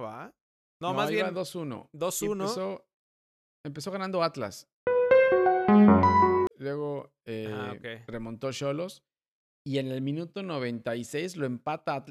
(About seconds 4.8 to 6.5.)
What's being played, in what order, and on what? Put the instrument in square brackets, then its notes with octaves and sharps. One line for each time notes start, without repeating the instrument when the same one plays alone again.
[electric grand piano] B4
C5
F#4
F#5
G#3
F#2
B5
F#4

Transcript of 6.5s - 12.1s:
Luego eh, remontó Cholos. Y en el minuto 96 lo empata.